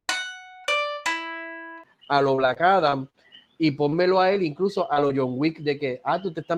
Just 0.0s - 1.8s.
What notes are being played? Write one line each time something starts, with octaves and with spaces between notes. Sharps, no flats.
F#5
D5
E4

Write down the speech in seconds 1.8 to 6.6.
a lo Black Adam y pónmelo a él, incluso a lo John Wick, de que, ah, tú te estás